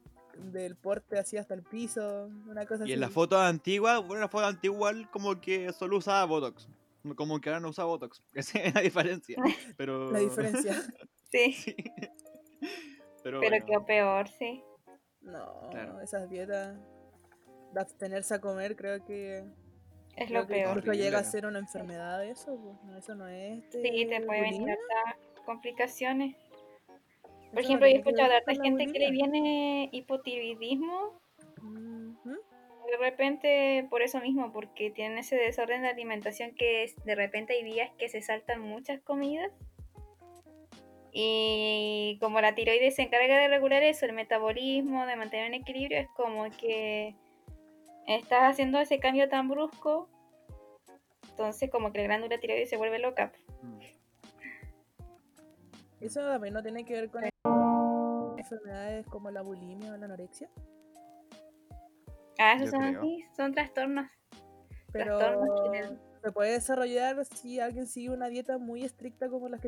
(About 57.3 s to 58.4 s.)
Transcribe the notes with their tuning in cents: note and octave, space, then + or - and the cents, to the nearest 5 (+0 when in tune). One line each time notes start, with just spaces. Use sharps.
A#3 +10 D4 +0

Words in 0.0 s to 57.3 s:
del porte así hasta el piso, una cosa Y así. en la foto antigua, bueno, la foto antigua como que solo usaba Botox. Como que ahora no usa Botox. Esa es la diferencia. Pero... La diferencia. Sí, Sí. Pero, pero bueno, quedó peor, sí. No, Claro. esas dietas de abstenerse a comer, creo que, Es creo lo que peor. incluso llega a ser una enfermedad eso, pues, no, eso no es este, Sí, te puede venir hartas complicaciones. Por eso ejemplo, yo he que escuchado de harta gente que le viene hipotiroidismo de repente por eso mismo, porque tienen ese desorden de alimentación que es- de repente hay días que se saltan muchas comidas. Y como la tiroides se encarga de regular eso, el metabolismo, de mantener un equilibrio, es como que estás haciendo ese cambio tan brusco, entonces como que la glándula tiroides se vuelve loca. mm, Eso también no tiene que ver con Sí.